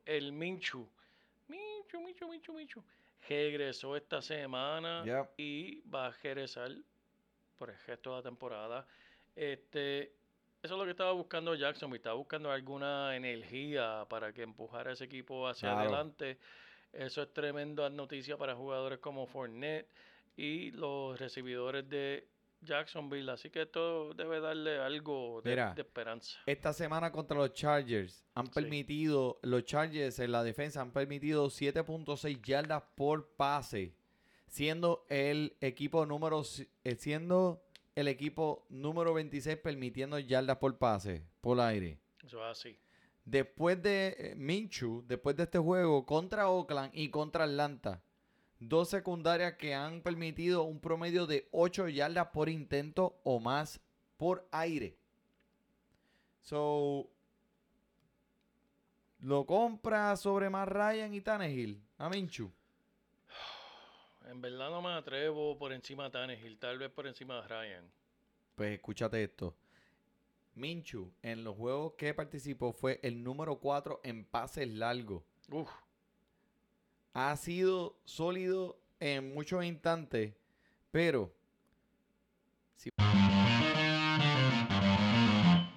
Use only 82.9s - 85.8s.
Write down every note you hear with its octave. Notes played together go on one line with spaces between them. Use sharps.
G#2
G2
G2
A#2
D#3
D#3
D3
C3
A#2
G2
G2
G#2
A#2
G#2
F2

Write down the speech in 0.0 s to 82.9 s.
El Minchu. Minchu, Minchu, Minchu, Minchu. Regresó esta semana Yep. y va a regresar por el resto de la temporada. Este, eso es lo que estaba buscando Jackson. Estaba buscando alguna energía para que empujara ese equipo hacia Claro. adelante. Eso es tremenda noticia para jugadores como Fournette y los recibidores de Jacksonville. Así que esto debe darle algo de, Mira. de esperanza. Esta semana contra los Chargers han Sí. permitido, los Chargers en la defensa han permitido 7.6 yardas por pase, siendo el equipo número eh, siendo el equipo número 26 permitiendo yardas por pase por aire. Eso es así. Después de eh, Minshew, después de este juego contra Oakland y contra Atlanta, dos secundarias que han permitido un promedio de 8 yardas por intento o más por aire. So, lo compra sobre más Ryan y Tannehill a Minshew. En verdad no me atrevo por encima de Tannehill, tal vez por encima de Ryan. Pues escúchate esto. Minshew en los juegos que participó fue el número 4 en pases largos. Uf, ha sido sólido en muchos instantes, pero si